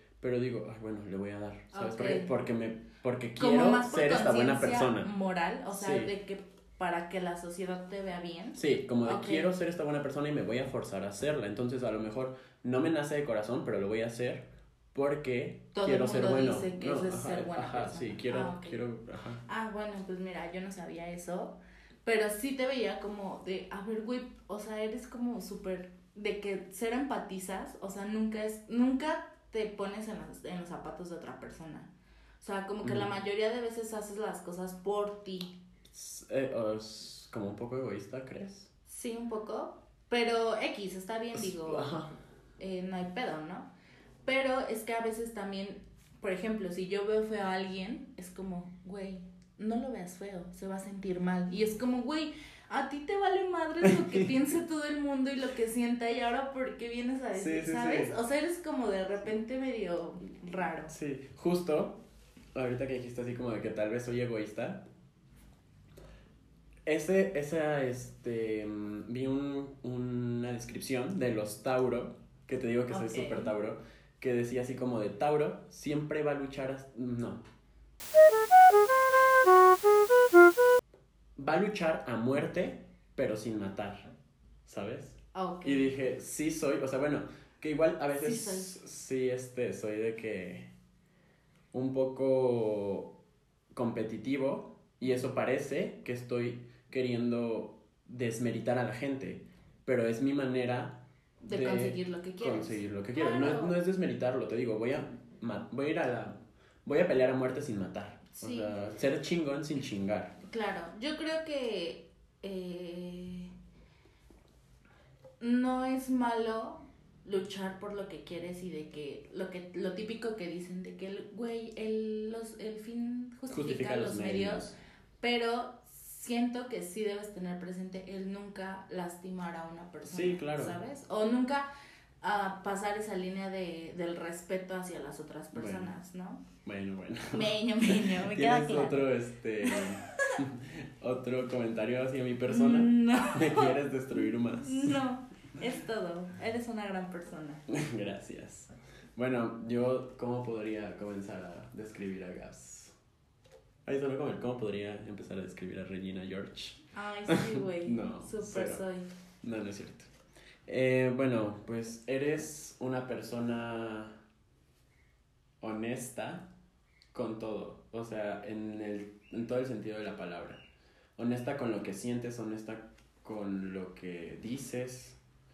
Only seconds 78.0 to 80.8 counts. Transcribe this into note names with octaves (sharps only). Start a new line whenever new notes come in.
D#5
A4
F#5
G#4
C5
C5
F#4
G#4
B4
F4
B4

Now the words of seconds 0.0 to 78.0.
Pero digo, ay, bueno, le voy a dar, ¿sabes? Ok. Porque, porque, me, porque quiero por ser esta buena persona. moral, o sea, Sí. de que para que la sociedad te vea bien. Sí, como de quiero ser esta buena persona y me voy a forzar a hacerla. Entonces, a lo mejor no me nace de corazón, pero lo voy a hacer porque Todo quiero el ser mundo bueno. dice que No, eso es ajá, ser buena ajá, persona. sí, quiero, Ah, quiero, ajá. Ah, bueno, pues mira, yo no sabía eso, pero sí te veía como de, a ver, güey, o sea, eres como súper, de que ser empatizas, o sea, nunca es, nunca te pones en los, en los zapatos de otra persona. O sea, como que la mayoría de veces haces las cosas por ti. Es, eh, es como un poco egoísta, ¿crees? Sí, un poco, pero X, está bien, digo, eh, no hay pedo, ¿no? Pero es que a veces también, por ejemplo, si yo veo feo a alguien, es como, güey, no lo veas feo, se va a sentir mal. Y es como, güey, a ti te vale madre lo que piense todo el mundo y lo que sienta y ahora por qué vienes a decir, Sí, sí, ¿sabes? sí. O sea, eres como de repente medio raro. Sí, justo, ahorita que dijiste así como de que tal vez soy egoísta, ese, esa, este, mm, vi un, una descripción de los Tauro, que te digo que soy súper Tauro, que decía así como de Tauro siempre va a luchar, as- no,